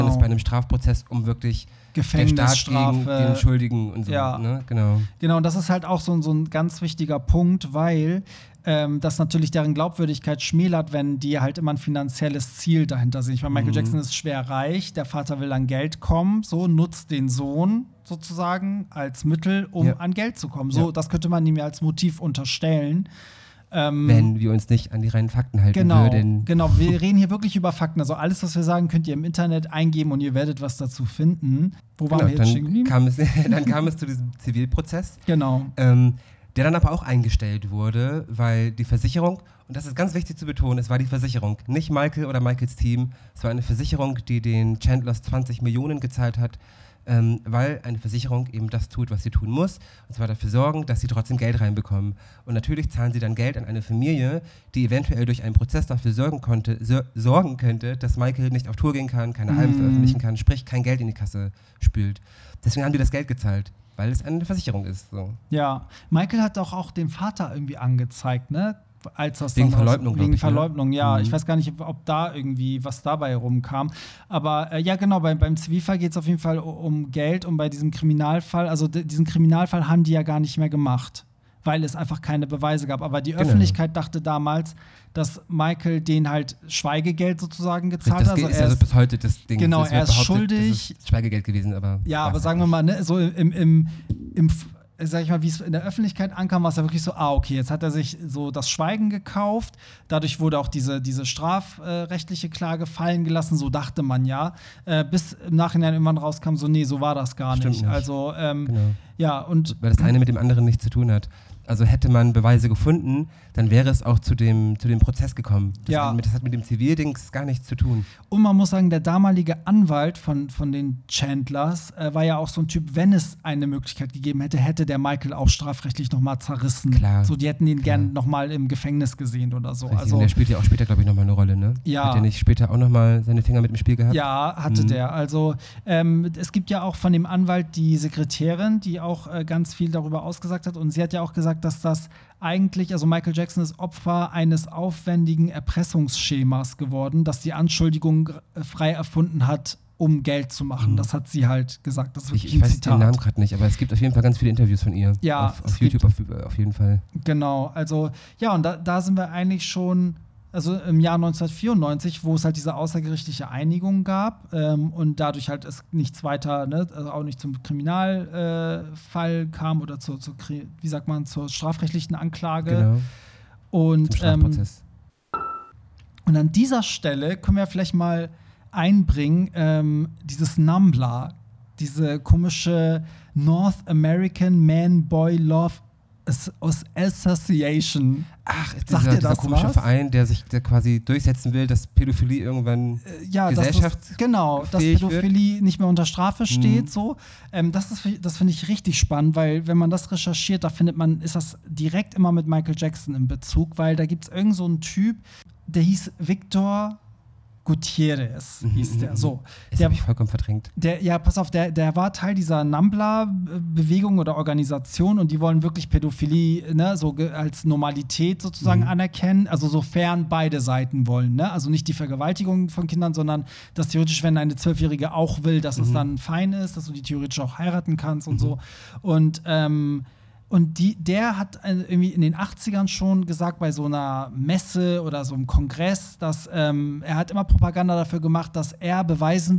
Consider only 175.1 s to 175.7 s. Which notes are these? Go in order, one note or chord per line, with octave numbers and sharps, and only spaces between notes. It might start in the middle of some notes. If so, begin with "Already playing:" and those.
E6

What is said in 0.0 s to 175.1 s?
während es bei einem Strafprozess um wirklich Gefängnisstrafe. den Schuldigen und so. Ja. Ne? Genau. Genau, und das ist halt auch so, ein- so ein ganz wichtiger Punkt, weil ähm, das natürlich deren Glaubwürdigkeit schmälert, wenn die halt immer ein finanzielles Ziel dahinter sehen. Ich meine, Michael Mhm. Jackson ist schwer reich, der Vater will an Geld kommen, so nutzt den Sohn sozusagen als Mittel, um Ja. an Geld zu kommen. So, Ja. das könnte man ihm ja als Motiv unterstellen. Ähm, Wenn wir uns nicht an die reinen Fakten halten Genau, würden. genau. Wir reden hier wirklich über Fakten. Also alles, was wir sagen, könnt ihr im Internet eingeben und ihr werdet was dazu finden. Wo waren Genau, wir jetzt dann, kam es, dann kam es zu diesem Zivilprozess. Genau. ähm, der dann aber auch eingestellt wurde, weil die Versicherung, und das ist ganz wichtig zu betonen, es war die Versicherung, nicht Michael oder Michaels Team, es war eine Versicherung, die den Chandlers 20 Millionen gezahlt hat, ähm, weil eine Versicherung eben das tut, was sie tun muss, und zwar dafür sorgen, dass sie trotzdem Geld reinbekommen. Und natürlich zahlen sie dann Geld an eine Familie, die eventuell durch einen Prozess dafür sorgen, konnte, so, sorgen könnte, dass Michael nicht auf Tour gehen kann, keine Alben Mhm. veröffentlichen kann, sprich kein Geld in die Kasse spült. Deswegen haben die das Geld gezahlt, weil es eine Versicherung ist. So. Ja, Michael hat doch auch den Vater irgendwie angezeigt, ne? Als das Wegen Verleugnung, glaub Wegen ich, ne? Verleugnung, ja. Mhm. Ich weiß gar nicht, ob da irgendwie was dabei rumkam. Aber äh, ja, genau, bei, beim Zivilfall geht es auf jeden Fall um Geld und bei diesem Kriminalfall, also diesen Kriminalfall haben die ja gar nicht mehr gemacht, weil es einfach keine Beweise gab. Aber die Genau. Öffentlichkeit dachte damals, dass Michael den halt Schweigegeld sozusagen gezahlt Das hat. ist er also ist- bis heute das Ding. Genau, wird er ist schuldig. Das ist Schweigegeld gewesen, aber. Ja, aber sagen wir mal, ne, so im, im, im sag ich mal, wie es in der Öffentlichkeit ankam, war es ja wirklich so, ah, okay, jetzt hat er sich so das Schweigen gekauft. Dadurch wurde auch diese, diese strafrechtliche Klage fallen gelassen, so dachte man ja. Äh, bis im Nachhinein irgendwann rauskam, so, nee, so war das gar nicht. nicht. Also, ähm, Genau. ja, und Weil das eine mit dem anderen nichts zu tun hat. Also hätte man Beweise gefunden, dann wäre es auch zu dem, zu dem Prozess gekommen. Das, Ja. hat mit, das hat mit dem Zivildings gar nichts zu tun. Und man muss sagen, der damalige Anwalt von, von den Chandlers äh, war ja auch so ein Typ, wenn es eine Möglichkeit gegeben hätte, hätte der Michael auch strafrechtlich nochmal zerrissen. Klar, So, die hätten ihn klar. gern nochmal im Gefängnis gesehen oder so. Richtig. Also, Und der spielt ja auch später, glaube ich, nochmal eine Rolle, ne? Ja. Hat er nicht später auch nochmal seine Finger mit im Spiel gehabt? Ja, hatte Mhm. der. Also ähm, es gibt ja auch von dem Anwalt die Sekretärin, die auch äh, ganz viel darüber ausgesagt hat. Und sie hat ja auch gesagt, dass das eigentlich, also Michael Jackson ist Opfer eines aufwendigen Erpressungsschemas geworden, das die Anschuldigung äh, frei erfunden hat, um Geld zu machen. Mhm. Das hat sie halt gesagt. Das ist Ich, ich weiß den Namen gerade nicht, aber es gibt auf jeden Fall ganz viele Interviews von ihr. Ja, Auf, auf YouTube auf, auf jeden Fall. Genau, also ja, und da, da sind wir eigentlich schon, also im Jahr 1994, wo es halt diese außergerichtliche Einigung gab ähm, und dadurch halt es nichts weiter, ne, also auch nicht zum Kriminalfall äh, kam oder zur, zur, wie sagt man, zur strafrechtlichen Anklage. Genau. Und, ähm,